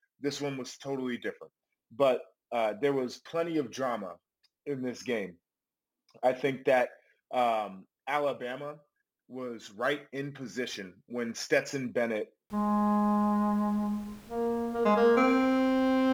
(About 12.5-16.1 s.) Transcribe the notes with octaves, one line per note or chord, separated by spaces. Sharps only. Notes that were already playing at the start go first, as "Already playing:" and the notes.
G#3
A#3
A#3
G#3
A#3
C4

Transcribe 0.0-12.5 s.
This one was totally different. but uh, there was plenty of drama in this game. I think that um, Alabama was right in position when Stetson Bennett